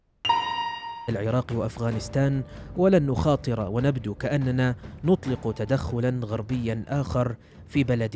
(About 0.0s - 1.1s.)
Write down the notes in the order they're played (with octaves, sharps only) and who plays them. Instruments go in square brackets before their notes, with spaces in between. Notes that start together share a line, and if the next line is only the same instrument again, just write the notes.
[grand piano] A#5 F7